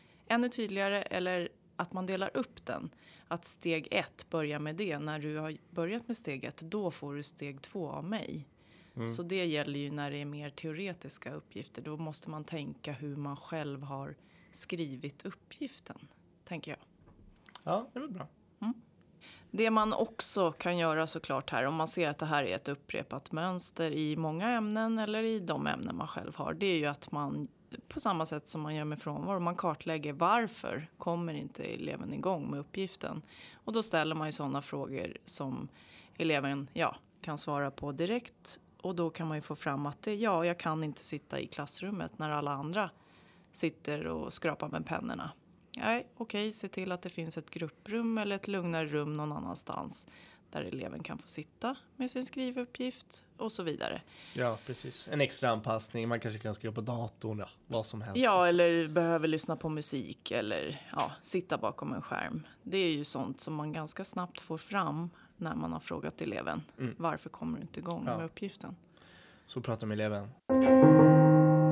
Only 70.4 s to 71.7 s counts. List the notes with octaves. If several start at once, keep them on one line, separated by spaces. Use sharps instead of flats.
C4
C4
D#3
D#3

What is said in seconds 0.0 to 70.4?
ännu tydligare? Eller att man delar upp den. Att steg ett, börja med det. När du har börjat med steg ett, då får du steg två av mig. Så det gäller ju när det är mer teoretiska uppgifter. Då måste man tänka hur man själv har skrivit uppgiften, tänker jag. Ja, det är väl bra. Det man också kan göra såklart här, om man ser att det här är ett upprepat mönster i många ämnen eller i de ämnen man själv har, det är ju att man på samma sätt som man gör med frånvaro, man kartlägger varför kommer inte eleven igång med uppgiften. Och då ställer man ju sådana frågor som eleven ja, kan svara på direkt. Och då kan man ju få fram att det, ja, jag kan inte sitta i klassrummet när alla andra sitter och skrapar med pennorna. Nej, okej, se till att det finns ett grupprum eller ett lugnare rum någon annanstans där eleven kan få sitta med sin skrivuppgift och så vidare. Ja, precis. En extra anpassning, man kanske kan skriva på datorn, ja, vad som helst. Ja, eller behöver lyssna på musik eller ja, sitta bakom en skärm. Det är ju sånt som man ganska snabbt får fram när man har frågat eleven. Varför kommer du inte igång Mm. Ja. med uppgiften? Så pratar med eleven.